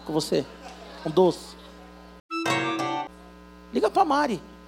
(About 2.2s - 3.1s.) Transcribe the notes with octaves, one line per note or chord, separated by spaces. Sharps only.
E4 E6
A#2 F3 F#3 C5 C#5 A#5
D6
D4 G4 F#5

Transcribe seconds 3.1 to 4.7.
Liga para Mari.